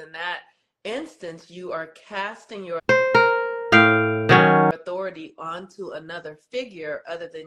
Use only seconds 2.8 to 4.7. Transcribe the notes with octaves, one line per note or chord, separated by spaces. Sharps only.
C5
A#4
A2 F5 G5
D#3 F#3 C#4